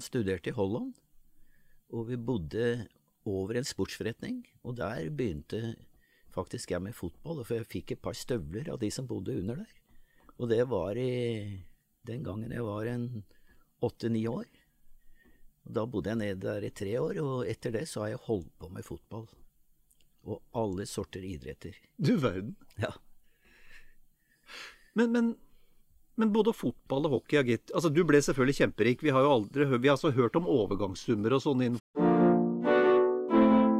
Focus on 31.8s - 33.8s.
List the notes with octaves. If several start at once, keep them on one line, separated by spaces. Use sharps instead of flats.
D3 F3 A#3
B3 D4 F#4 A4
A3 C4 E4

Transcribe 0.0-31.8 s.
studerte i Holland. Og vi bodde over en sportsforretning, og der begynte faktisk jeg med fotball, for jeg fikk et par støvler av de som bodde under der. Og det var i den gangen jeg var en åtte-ni år. Da bodde jeg nede der i tre år, og etter det så har jeg holdt på med fotball. Og alle sorter idretter. Du verden. Ja. Men, men, men både fotball og hockey, gitt Altså, du ble selvfølgelig kjemperik. Vi har jo aldri vi har altså hørt om overgangssummer og sånn innen